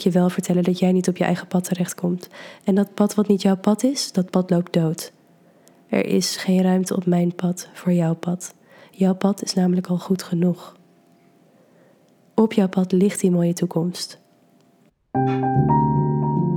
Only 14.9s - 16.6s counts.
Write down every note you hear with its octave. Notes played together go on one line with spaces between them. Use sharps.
C3 G5
G5
D2
A#5
D2
A#5
F3